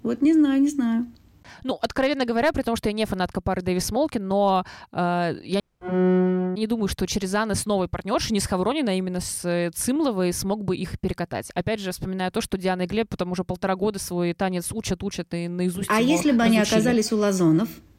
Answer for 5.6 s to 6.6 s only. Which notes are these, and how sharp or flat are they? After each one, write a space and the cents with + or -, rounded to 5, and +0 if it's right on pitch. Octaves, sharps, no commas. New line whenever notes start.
F#3 -15